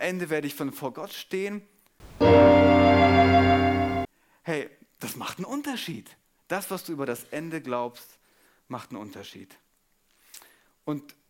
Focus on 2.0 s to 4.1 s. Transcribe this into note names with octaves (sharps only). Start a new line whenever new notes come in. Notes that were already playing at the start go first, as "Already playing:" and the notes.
F#2 C3 D4 A#4 F5